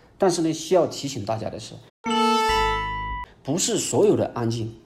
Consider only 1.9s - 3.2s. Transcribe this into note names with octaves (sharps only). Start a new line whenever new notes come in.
A#3 A4 C#7 F#7
G#1 B5 B6 F#7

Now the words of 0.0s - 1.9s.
但是呢，需要提醒大家的是，